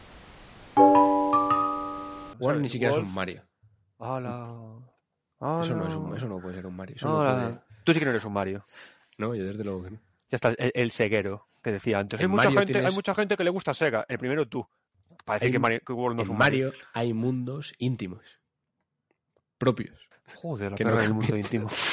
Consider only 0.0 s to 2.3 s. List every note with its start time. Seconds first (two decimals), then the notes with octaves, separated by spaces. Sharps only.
0.77 D4 G4 B4 D5 G#5
0.95 B5
1.33 D6
1.50 D#6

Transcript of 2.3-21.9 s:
Wolf ¿sabes? ni siquiera es un Mario. Hola. Eso no, Hola. es un, eso no puede ser un Mario. Eso no, puede- Tú sí que no eres un Mario. no, yo desde luego que no. Ya está, el, el ceguero que decía antes. Hay mucha, gente, tienes- hay mucha gente que le gusta Sega. El primero tú. Para decir En- que, Mario, que World no es un Mario. Mario hay mundos íntimos. Propios. Joder, la Que perra no del mundo íntimo.